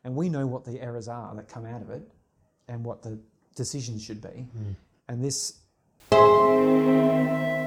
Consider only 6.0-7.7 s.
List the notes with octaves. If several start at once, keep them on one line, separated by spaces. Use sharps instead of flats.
D#3 C4 G#4 C5 E5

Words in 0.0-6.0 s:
and we know what the errors are that come out of it and what the decisions should be. Hmm. And this